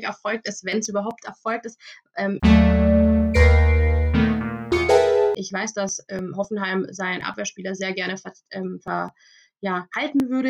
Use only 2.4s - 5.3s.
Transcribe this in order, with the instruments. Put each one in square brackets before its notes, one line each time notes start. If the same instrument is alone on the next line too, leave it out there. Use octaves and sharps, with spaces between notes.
[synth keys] D#2 F#3 A3 D5
D#2 A#4 B4 A#6 C7 D7
A#2 D#3 A3 B3
A#2
E2 F4 D#6 C#7
G#4 A#4 B4 E5 G5 A5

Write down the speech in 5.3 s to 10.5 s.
ich weiß, dass ähm, Hoffenheim seinen Abwehrspieler sehr gerne ver, ähm, ver, ja, halten würde.